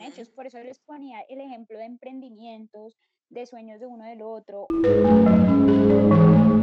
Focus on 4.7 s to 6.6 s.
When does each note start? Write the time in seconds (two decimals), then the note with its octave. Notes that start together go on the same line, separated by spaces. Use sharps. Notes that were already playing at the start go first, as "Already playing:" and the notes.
Already playing: E4
4.84 G#2 B4
5.04 F#2 A3
5.26 G#2 F#3
5.48 C#4
5.68 G#4
5.90 D5
6.11 E3
6.32 A3